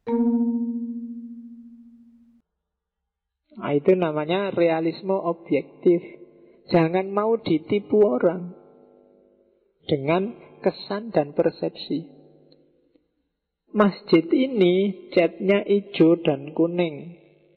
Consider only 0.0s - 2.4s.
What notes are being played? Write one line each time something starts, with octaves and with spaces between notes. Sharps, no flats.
A#3 B3 A#4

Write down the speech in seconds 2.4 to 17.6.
Nah, itu namanya realisme objektif. Jangan mau ditipu orang dengan kesan dan persepsi. masjid ini catnya hijau dan kuning.